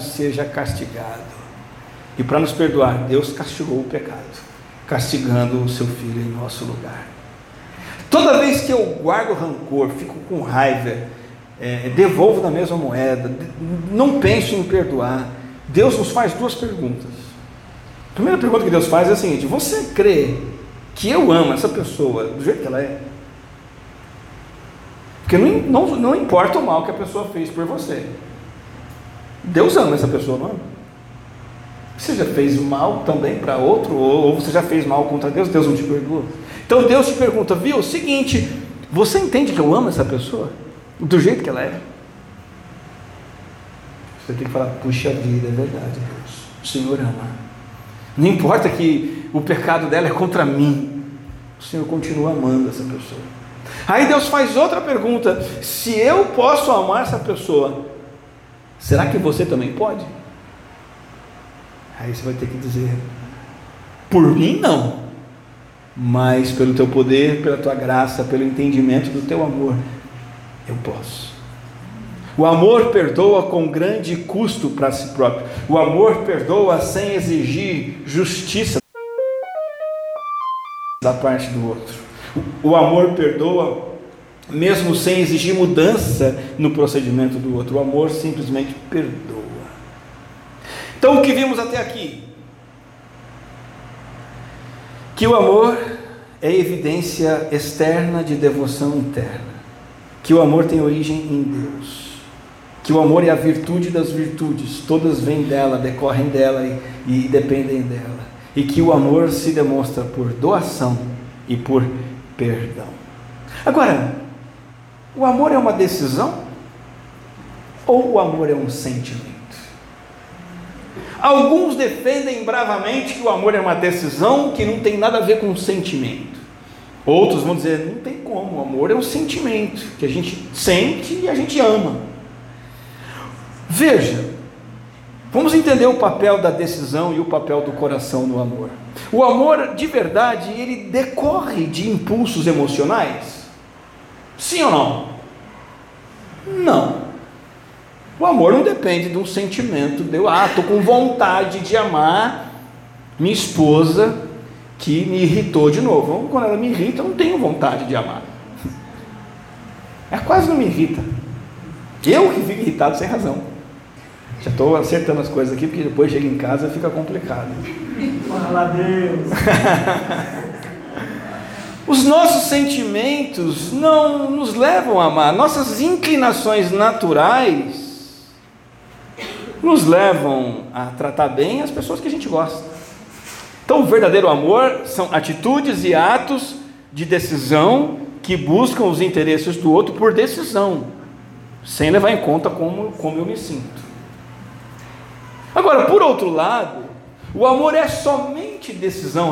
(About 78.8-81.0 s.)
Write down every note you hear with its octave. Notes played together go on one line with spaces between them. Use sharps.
A#4
C5
F#5
D#5
D5
D#5
D6
C6
D6